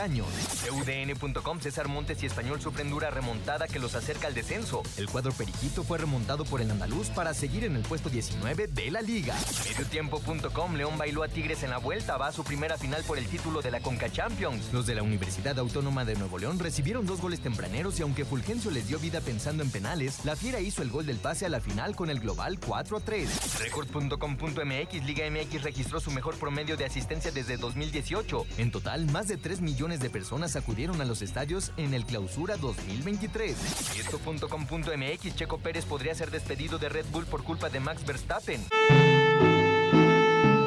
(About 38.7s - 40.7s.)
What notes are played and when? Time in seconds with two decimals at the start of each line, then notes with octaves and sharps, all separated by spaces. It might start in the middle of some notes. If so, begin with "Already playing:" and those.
Already playing: A4
38.90 C#3 E3 C4
39.40 G#2 E3 C4 D#4 F#4 A4
39.93 E3 A3 C4 D#4 F#4 A4
40.44 C#3 G#3 C#4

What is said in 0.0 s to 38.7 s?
años. UDN.com César Montes y Español sufren dura remontada que los acerca al descenso. El cuadro periquito fue remontado por el andaluz para seguir en el puesto 19 de la liga. Mediotiempo.com León bailó a Tigres en la vuelta, va a su primera final por el título de la Conca Champions. Los de la Universidad Autónoma de Nuevo León recibieron dos goles tempraneros y aunque Fulgencio les dio vida pensando en penales, la Fiera hizo el gol del pase a la final con el global 4 a 3. Record.com.mx Liga MX registró su mejor promedio de asistencia desde 2018. En total, más de 3 millones de personas acudieron a los estadios en el Clausura 2023. Esto.com.mx Checo Pérez podría ser despedido de Red Bull por culpa de Max Verstappen.